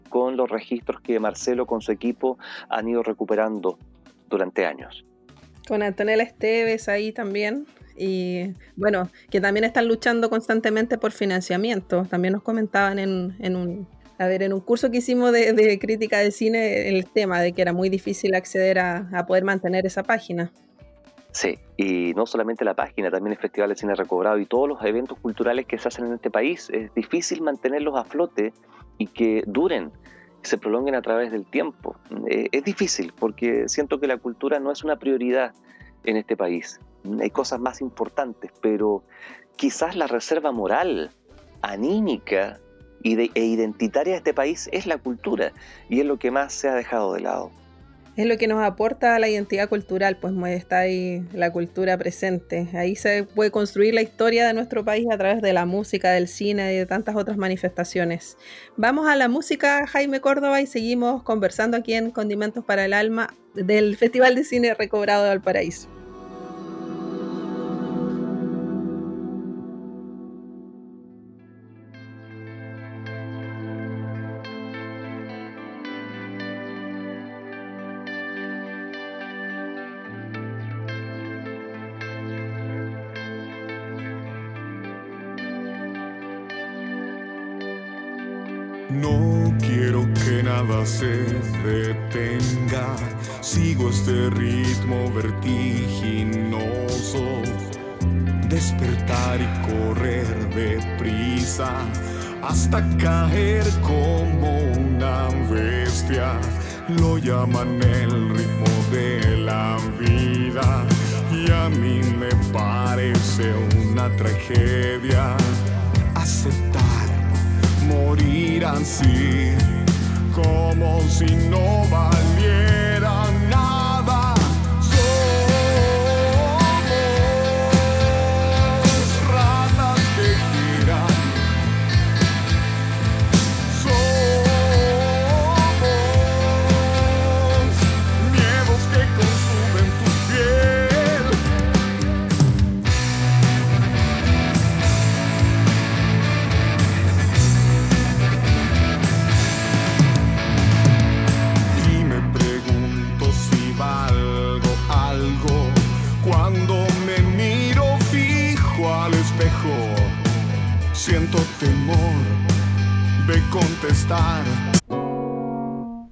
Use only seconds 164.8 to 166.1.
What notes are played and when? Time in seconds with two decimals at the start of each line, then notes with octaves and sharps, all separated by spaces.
164.90 C#3 A#3 B3 F#4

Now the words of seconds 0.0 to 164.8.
con los registros que Marcelo con su equipo han ido recuperando durante años. Con Antonella Esteves ahí también. Y bueno, que también están luchando constantemente por financiamiento. También nos comentaban en, un, a ver, en un curso que hicimos de, crítica de cine el tema de que era muy difícil acceder a poder mantener esa página. Sí, y no solamente la página, también el Festival de Cine Recobrado y todos los eventos culturales que se hacen en este país. Es difícil mantenerlos a flote y que duren, se prolonguen a través del tiempo. Eh, es difícil porque siento que la cultura no es una prioridad en este país. Hay cosas más importantes, pero quizás la reserva moral, anímica e identitaria de este país es la cultura y es lo que más se ha dejado de lado es lo que nos aporta la identidad cultural, pues está ahí la cultura presente. Ahí se puede construir la historia de nuestro país a través de la música, del cine y de tantas otras manifestaciones. Vamos a la música, Jaime Córdoba, y seguimos conversando aquí en Condimentos para el Alma del Festival de Cine Recobrado de Valparaíso. Se detenga, sigo este ritmo vertiginoso. Despertar y correr deprisa hasta caer como una bestia. Lo llaman el ritmo de la vida y a mí me parece una tragedia aceptar morir así, como si no valiera contestar